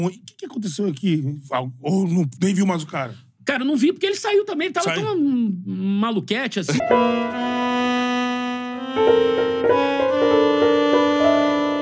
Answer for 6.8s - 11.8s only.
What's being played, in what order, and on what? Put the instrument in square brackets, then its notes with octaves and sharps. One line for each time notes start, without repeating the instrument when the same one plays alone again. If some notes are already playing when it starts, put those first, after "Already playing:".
Already playing: [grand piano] E5 F5
[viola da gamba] A#3 [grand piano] B4
[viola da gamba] B3
C4
[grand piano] A4
A#4
A#4
A#4
[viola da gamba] C#4 [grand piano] B4
[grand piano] C5
[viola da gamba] D4
[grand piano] A#4
A4
A#4
B4
D#5
E5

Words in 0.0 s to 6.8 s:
O que, que aconteceu aqui? Ou não, nem viu mais o cara? Cara, eu não vi porque ele saiu também. Ele tava Saiu. tão maluquete assim.